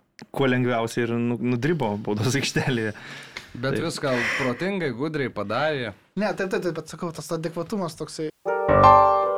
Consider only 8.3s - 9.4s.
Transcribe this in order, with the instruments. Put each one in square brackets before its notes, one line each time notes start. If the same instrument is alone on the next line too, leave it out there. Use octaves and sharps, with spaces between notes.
[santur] G3 A4 A#4
[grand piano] G1 [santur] D5
[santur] D5 D6 [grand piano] G5 A5 C6
[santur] B4 C5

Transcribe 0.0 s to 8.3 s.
kuo lengviausiai ir nu- nudribo baudos aikštelėje. Bet Taip. viską protingai, gudriai padarė. Ne, taip, taip, taip, bet sakau, tas adekvatumas toksai.